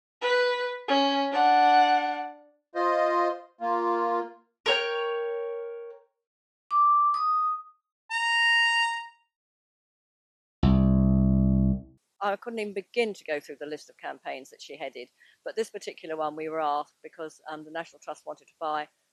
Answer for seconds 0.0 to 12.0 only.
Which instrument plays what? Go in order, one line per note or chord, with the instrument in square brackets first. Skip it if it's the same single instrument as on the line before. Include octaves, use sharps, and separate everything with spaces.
[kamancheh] B4
C#4
D4 F#5
[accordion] F4 C5 D#5
A#3 F4
[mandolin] A#4 C#5 G5
[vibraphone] D6
D#6
[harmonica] A#5
[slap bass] C2